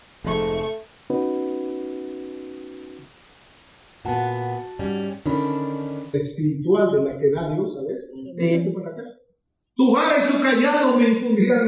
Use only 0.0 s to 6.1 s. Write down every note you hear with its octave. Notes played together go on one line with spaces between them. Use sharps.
F1 F2 G#2 A3 C#6
B3 C#4 D#4 F#4 B4
A#2 B3 F#4 F#5 A5
G#2 G3 C#4
D3 D#3 C#4 D4 B5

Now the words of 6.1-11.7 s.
espiritual, de la que da Dios, ¿sabes? Véngase para acá. Tu vara y tu callado me infundirán